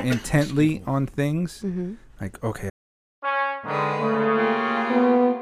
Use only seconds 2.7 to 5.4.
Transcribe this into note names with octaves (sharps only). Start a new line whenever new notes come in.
C#4
G#2 D3 D#3 G#3 B4
C#3 A3
A#3 F4 G4
B3